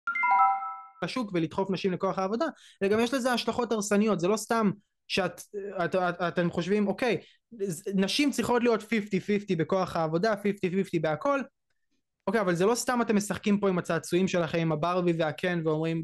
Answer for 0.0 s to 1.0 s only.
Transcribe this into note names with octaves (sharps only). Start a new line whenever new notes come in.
F6
C7
B5
G5
E6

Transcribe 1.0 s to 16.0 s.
השוק ולדחוף נשים לכוח העבודה, אלא גם יש לזה השלכות הרסניות, זה לא סתם שאתם את, את, את, חושבים אוקיי, נשים צריכות להיות 50-50 בכוח העבודה, 50-50 בהכל, אוקיי, אבל זה לא סתם אתם משחקים פה עם הצעצועים שלכם, עם הברבי והקן, ואומרים